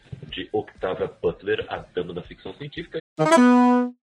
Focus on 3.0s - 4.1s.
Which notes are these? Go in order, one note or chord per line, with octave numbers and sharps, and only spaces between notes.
D#3
D#4
E4
B3